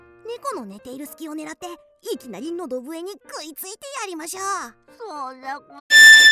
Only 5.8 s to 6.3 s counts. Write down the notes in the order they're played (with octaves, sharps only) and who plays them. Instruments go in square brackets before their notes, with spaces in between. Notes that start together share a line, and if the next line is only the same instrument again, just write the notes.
[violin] A6